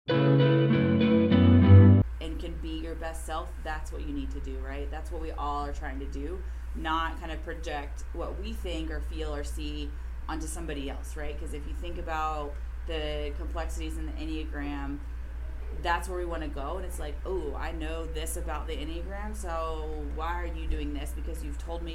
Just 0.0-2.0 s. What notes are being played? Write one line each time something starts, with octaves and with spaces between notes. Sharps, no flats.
C#3 A3 E4 B4
A3 E4 B4
F#2 A3 E4 B4
A3 E4 B4
F#2 G3 B3 E4
G2 G3 B3 E4